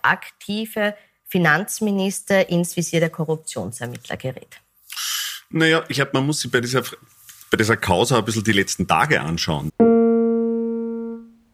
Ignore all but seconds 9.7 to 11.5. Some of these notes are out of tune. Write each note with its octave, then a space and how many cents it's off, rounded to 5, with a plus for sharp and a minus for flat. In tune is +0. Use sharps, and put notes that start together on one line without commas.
A#3 -25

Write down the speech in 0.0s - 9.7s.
aktive Finanzminister ins Visier der Korruptionsermittler gerät? Naja, ich glaube, man muss sich bei dieser, bei dieser Causa ein bisschen die letzten Tage anschauen.